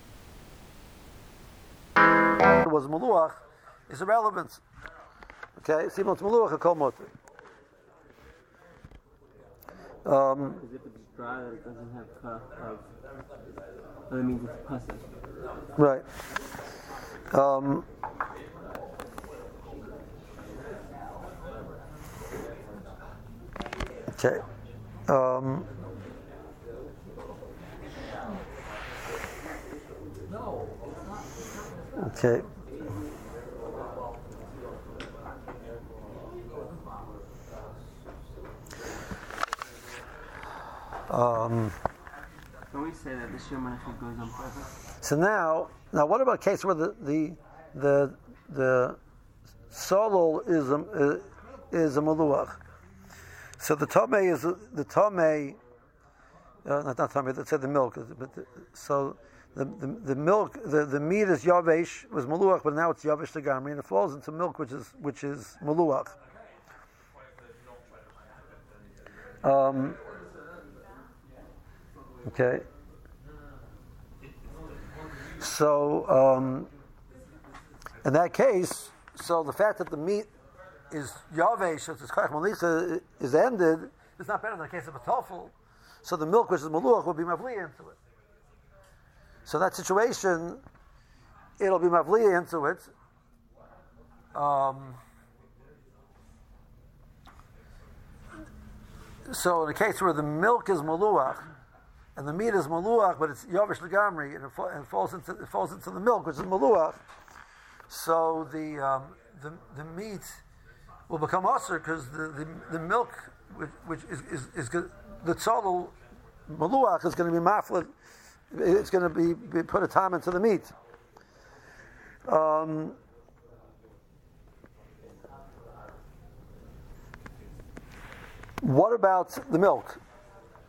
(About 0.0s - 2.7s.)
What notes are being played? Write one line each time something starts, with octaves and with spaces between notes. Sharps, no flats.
E3 G#3 C4
E2 G3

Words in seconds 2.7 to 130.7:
it was maluach is irrelevant. Okay, simon maluach a kol. Um, Dry, it doesn't have kaf of. That means it's pasuk. right. Um, okay. Um, okay. Um, When we say that the actually goes on purpose, So now, now what about a case where the the the, the solol is a is a maluach? So the tome is the tome, uh, not not tome. It said the milk, but the, so the, the the milk the, the meat is yavesh was maluach, but now it's yavesh legamri, and it falls into milk, which is which is maluach. Um, okay. So, um, in that case, so the fact that the meat is it's malicha, is ended, is not better than the case of a tofu. So the milk, which is maluach, will be mavli into it. So that situation, it'll be mavli into it. Um, so in the case where the milk is maluach, and the meat is maluach, but it's yavish legamri, and it, fa- it falls into it falls into the milk, which is maluach. So the um, the, the meat will become usher because the, the, the milk, which, which is, is, is good, the tzolul maluach is going to be maflet. It's going to be, be put a time into the meat. Um, what about the milk?